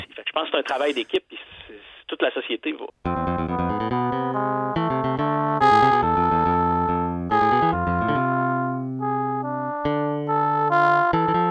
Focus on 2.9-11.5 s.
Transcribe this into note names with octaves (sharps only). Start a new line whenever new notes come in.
F2 C4
E2
F2
E2
F2 B3
F2
G#2
A2
B2 B3
C3
G#3
E3 A3
C3
C3
D3 A3
C3 G#4
A2
C3
B2
E2 A4
F2
E2
F2
F2
A2 G#4
A2
B2
E3
F2 F4
F2
A2
D3
C3
G#4
D4
D3
A4
F4
E3 A4
E3
F3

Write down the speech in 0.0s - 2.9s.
je pense que c'est un travail d'équipe, puis toute la société